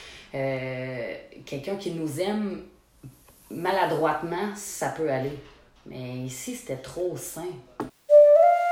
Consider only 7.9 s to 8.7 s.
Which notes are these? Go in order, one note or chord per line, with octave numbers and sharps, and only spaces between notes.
D5
E5
F5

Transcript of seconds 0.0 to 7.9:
Euh, Quelqu'un qui nous aime maladroitement, ça peut aller. Mais ici, c'était trop sain.